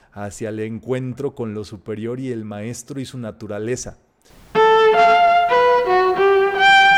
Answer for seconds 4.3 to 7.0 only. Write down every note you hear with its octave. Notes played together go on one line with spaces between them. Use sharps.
A4
F5
B4
F#4
G4
G5